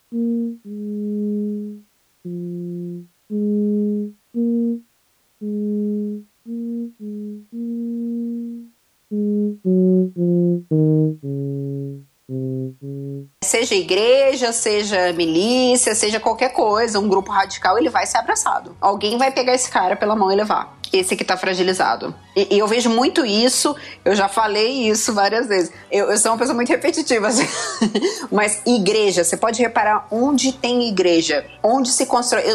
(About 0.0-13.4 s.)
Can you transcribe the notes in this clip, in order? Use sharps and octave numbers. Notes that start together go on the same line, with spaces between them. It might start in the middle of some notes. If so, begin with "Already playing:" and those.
A#3
G#3
F3
G#3
A#3
G#3
A#3
G#3
A#3
G#3
F#3
F3
D#3
C#3
C3
C#3